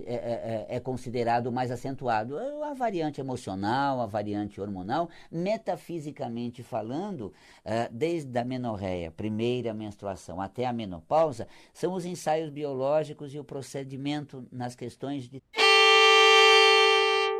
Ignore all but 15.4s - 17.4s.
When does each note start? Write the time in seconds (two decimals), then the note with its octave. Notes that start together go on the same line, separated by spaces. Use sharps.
15.56 G4 A4